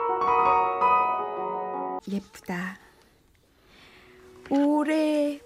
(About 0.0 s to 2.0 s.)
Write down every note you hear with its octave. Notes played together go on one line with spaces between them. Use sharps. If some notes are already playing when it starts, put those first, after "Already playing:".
Already playing: A#4 B5 C#6 E6
F#4
C#6
A#4 B5 D#6
D#6
C#5 A#5 C#6
E5
B4 B5 D#6
D#5
G#4
F#3
D#5
C#4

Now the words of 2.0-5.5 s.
예쁘다. 오래